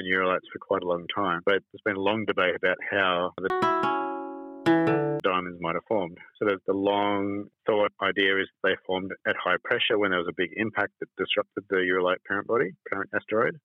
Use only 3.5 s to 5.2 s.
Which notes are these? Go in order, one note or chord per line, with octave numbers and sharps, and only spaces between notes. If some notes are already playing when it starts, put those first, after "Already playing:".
Already playing: F#4
E4
C#4
E3
D3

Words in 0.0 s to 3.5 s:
Ureilites for quite a long time, but there's been a long debate about how the